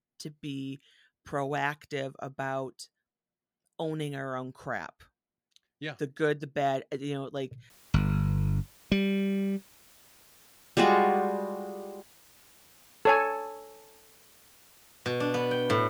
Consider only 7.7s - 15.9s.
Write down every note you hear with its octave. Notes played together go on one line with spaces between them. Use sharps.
G1
G3
G3 G#3 F4 F#4
A4 C#5 G#5
B2
D4
B3
G5
A2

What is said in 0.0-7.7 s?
to be proactive about owning our own crap. Yeah. The good, the bad, you know, like